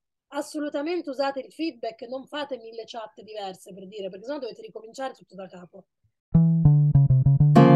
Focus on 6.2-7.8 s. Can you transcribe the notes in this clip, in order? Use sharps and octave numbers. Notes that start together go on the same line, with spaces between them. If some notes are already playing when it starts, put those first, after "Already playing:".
E3
D3
C#3
C3
C#3
D3
C#3 F3 A#3